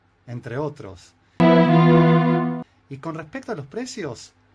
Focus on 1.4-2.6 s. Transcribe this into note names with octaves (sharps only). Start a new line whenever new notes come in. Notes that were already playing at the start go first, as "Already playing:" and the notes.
Already playing: F3 B3 E4
E3 B3 F4